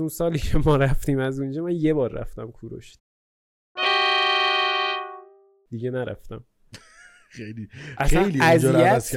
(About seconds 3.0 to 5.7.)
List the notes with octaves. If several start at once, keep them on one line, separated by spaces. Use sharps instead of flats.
F#4 G4 D#5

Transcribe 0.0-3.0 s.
اون سالی که ما رفتیم از اونجا من یه بار رفتم کوروش